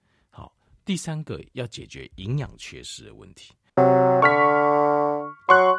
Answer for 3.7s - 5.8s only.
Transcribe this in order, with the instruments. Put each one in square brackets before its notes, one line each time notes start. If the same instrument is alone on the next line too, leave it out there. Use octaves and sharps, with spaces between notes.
[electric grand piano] C3 [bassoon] F#3
[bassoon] D3 [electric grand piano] C#6 F6 B6
[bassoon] F#3 [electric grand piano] C6 C#6 F#6